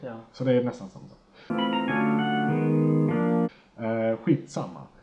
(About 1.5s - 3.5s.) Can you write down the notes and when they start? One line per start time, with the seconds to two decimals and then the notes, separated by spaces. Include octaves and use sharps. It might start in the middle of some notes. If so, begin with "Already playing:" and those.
Already playing: E3 A3 C4 F4
1.59 B5
1.73 A#5
1.88 D3 F#3 A3 C#4 F4 G#5
2.19 F#5
2.48 D#3 G#3 B3
3.08 F3 A#3 D4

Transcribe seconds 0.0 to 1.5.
Ja. Så det är nästan samma sak.